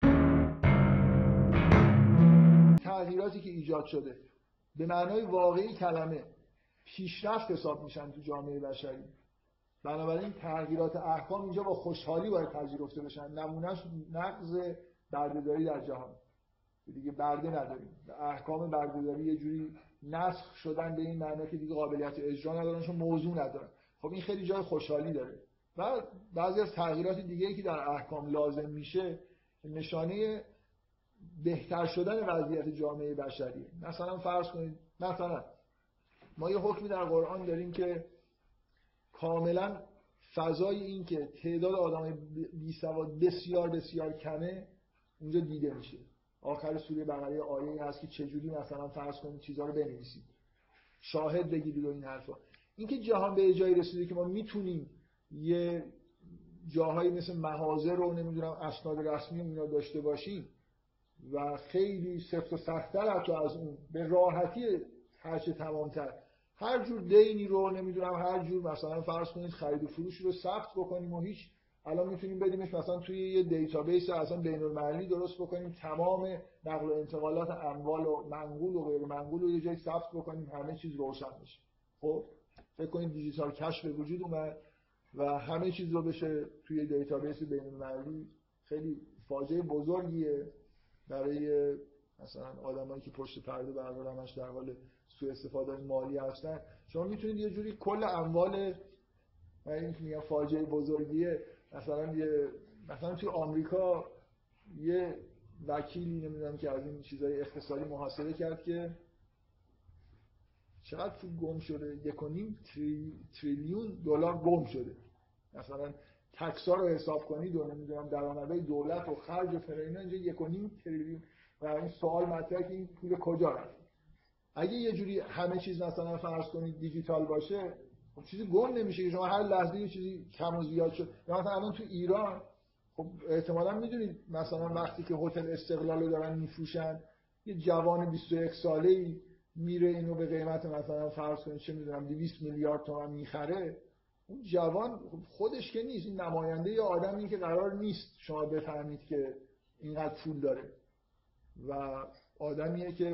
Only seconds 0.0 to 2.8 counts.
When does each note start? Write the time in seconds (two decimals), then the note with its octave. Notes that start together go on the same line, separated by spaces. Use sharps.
0.02 D1 D#2 C#4
0.63 F#1 C2
1.52 E1 F#2 D#3
1.76 C2 G#2 C#3
2.18 E3 F3 A#3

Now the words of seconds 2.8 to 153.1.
تغییراتی که ایجاد شده به معنای واقعی کلمه پیشرفت حساب میشن تو جامعه بشری. بنابراین تغییرات احکام اینجا با خوشحالی باید پذیرفته بشن. نمونهش نقض بردهداری در جهان. دیگه برده نداریم احکام بردهداری یه جوری نسخ شدن به این معنی که دیگه قابلیت اجرا ندارن چون موضوع ندارن. خب این خیلی جای خوشحالی داره. و بعضی از تغییرات دیگه که در احکام لازم میشه نشانه بهتر شدن وضعیت جامعه بشری مثلا فرض کنید مثلا ما یه حکمی در قرآن داریم که کاملا فضای این که تعداد آدم بی سواد بسیار بسیار کمه اونجا دیده میشه. آخر سوره بقره آیه هست که چجوری مثلا فرض کنید چیزها رو بنویسید. شاهد بگیرید و این حرفا. اینکه جهان به جایی رسیده که ما می‌تونیم یه جاهایی مثل محاضر رو نمی‌دونم اسناد رسمی اینا داشته باشیم و خیلی سفت و سختتر حتی از اون به راحتی هرچه تمامتر. هر جور دینی رو نمی‌دونم هر جور مثلا فرض کنید خرید و فروش رو ثبت بکنیم و هیچ الان می‌تونیم بدیمش مثلا توی یه دیتابیس اصلا بین المللی درست بکنیم تمام نقل و انتقالات اموال و منقول و غیر منقول رو یه جایی ثبت بکنیم همه چیز روشن بشه. خب فکر کنید دیجیتال کش به وجود اومد و همه چیز رو بشه توی دیتابیس بین المللی خیلی فاجعه بزرگیه برای مثلا آدمایی که پشت پرده برقرار همش در حال سوء استفاده مالی هستن. شما می‌تونید یه جوری کل اموال من میگم فاجعه بزرگیه مثلا یه مثلا توی آمریکا یه وکیلی نمی‌دونم که از این چیزای اقتصادی محاسبه کرد که چقدر پول گم شده؟ یک و نیم تریلیون دلار گم شده. مثلا تکسا رو حساب کنید و نمی‌دونم درآمدهای دولت و خرج و فلان اینجا یک و نیم تریلیون. و این سوال مطرحه که این پول کجا رفت؟ اگه یه جوری همه چیز مثلا فرض کنید دیجیتال باشه خب چیزی گم نمیشه که شما هر لحظه یه چیزی کم و زیاد شد. مثلا الان تو ایران خب احتمالا می‌دونید مثلا وقتی که هتل استقلال رو دارن میفروشن یه جوان 21 ساله ای میره اینو به قیمت مثلا فرض کنید چه می‌دونم 200 میلیارد تومان می‌خره. اون جوان خودش که نیست این نماینده یه آدمی که قرار نیست شما بفهمید که اینقدر پول داره. و آدمیه که